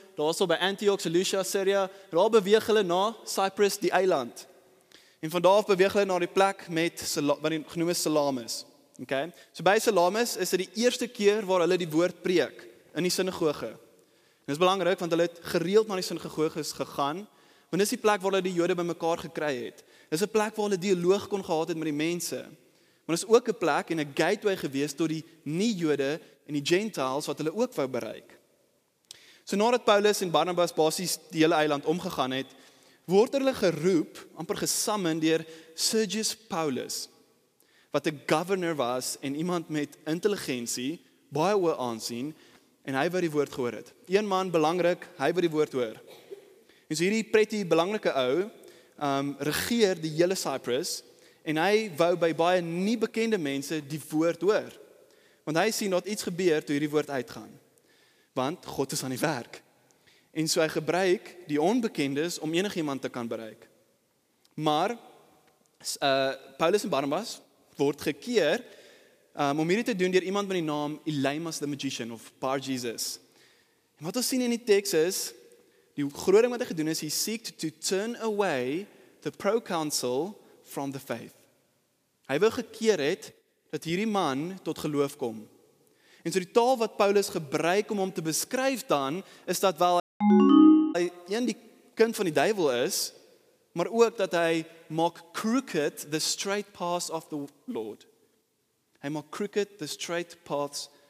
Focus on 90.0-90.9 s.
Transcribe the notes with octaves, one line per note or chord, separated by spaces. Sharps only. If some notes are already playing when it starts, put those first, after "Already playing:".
G#3
F#4
C#4
D#4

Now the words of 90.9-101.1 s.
hy een die kind van die duiwel is, maar ook dat hy maak crooked the straight paths of the Lord. Hy maak crooked the straight paths